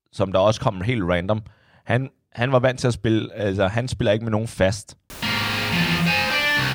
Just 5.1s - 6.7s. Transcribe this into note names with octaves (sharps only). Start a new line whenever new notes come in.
G#2 A#3
E2 F3
C5 G#5
D4 D5
C2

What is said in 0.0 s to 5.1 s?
som der også kom helt random, han, han var vant til at spille, altså han spiller ikke med nogen fast.